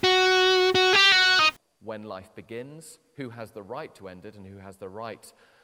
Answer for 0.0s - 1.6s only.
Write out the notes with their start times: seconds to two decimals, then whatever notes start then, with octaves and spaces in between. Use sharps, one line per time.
0.04 F#4
0.75 F#4
0.93 G4
1.12 F#4
1.39 D#4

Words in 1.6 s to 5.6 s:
when life begins, who has the right to end it and who has the right